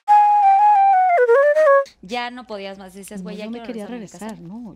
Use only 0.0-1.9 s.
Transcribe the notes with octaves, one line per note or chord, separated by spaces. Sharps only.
G#5
G5
G#5
G5
F#5
F5
B4
A#4
C#5
D5
D#5
C#5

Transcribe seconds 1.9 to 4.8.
ya no podías más, dices, No, güey, ya yo me quería regresar a mi regresar, casa". no.